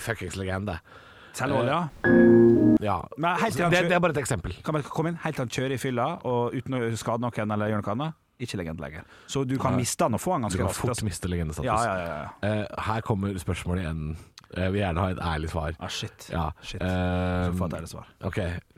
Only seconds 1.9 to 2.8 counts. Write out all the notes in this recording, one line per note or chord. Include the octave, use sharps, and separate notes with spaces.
A#2 F3 C4 G#6
A#2 G#3 D#4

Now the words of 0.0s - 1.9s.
er fuckings legende. Ja.